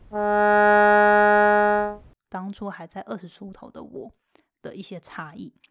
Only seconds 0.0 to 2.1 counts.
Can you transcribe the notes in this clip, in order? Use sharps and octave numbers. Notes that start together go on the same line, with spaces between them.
G#3